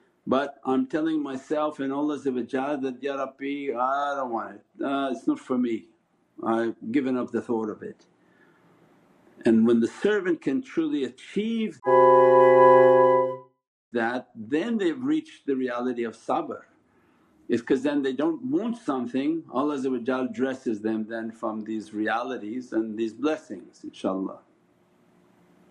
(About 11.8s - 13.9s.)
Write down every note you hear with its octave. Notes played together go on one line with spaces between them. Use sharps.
C3 F#4 G#5 B5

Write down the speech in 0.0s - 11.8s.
But I'm telling myself and Allah that, Ya Rabbi I don't want it, uh, it's not for me. I've given up the thought of it. And when the servant can truly achieve